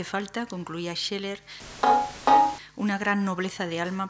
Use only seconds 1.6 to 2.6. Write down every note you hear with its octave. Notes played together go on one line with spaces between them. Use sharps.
B3 C#4
C#4 D#4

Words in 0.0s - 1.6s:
falta, concluía Scheller,